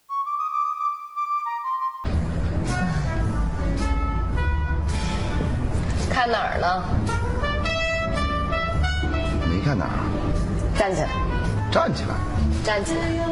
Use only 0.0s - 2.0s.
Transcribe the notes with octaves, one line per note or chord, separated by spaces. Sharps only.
C#6
D6
D#6
D6
D#6
D6
D6
D6
A#5
C6
C6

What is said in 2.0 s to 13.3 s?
看哪儿呢？没看哪儿。站起来。站起来。站起来。